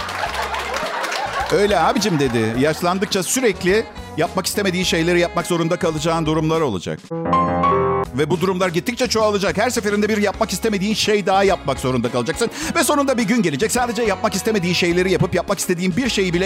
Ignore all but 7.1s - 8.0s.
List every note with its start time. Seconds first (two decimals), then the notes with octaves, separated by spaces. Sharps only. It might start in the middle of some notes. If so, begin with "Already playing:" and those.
Already playing: E3
7.25 F2
7.33 C6
7.48 F2
7.63 C#6
7.71 C3